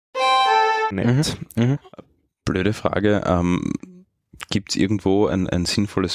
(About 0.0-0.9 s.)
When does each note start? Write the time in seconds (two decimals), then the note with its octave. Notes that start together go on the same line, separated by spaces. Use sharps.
0.15 C5 G5
0.48 A4